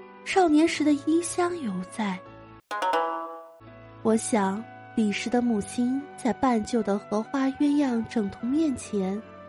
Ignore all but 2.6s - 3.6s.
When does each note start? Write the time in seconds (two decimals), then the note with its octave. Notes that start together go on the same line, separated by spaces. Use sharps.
2.71 G#3
2.82 F#3
2.93 E3